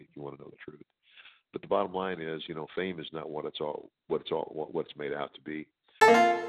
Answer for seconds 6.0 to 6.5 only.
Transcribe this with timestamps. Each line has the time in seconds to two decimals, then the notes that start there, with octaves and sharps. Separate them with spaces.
6.01 A4
6.08 A#3
6.14 F4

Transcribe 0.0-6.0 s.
If you want to know the truth. But the bottom line is, you know, fame is not what it's all what it's all what, what it's made out to be.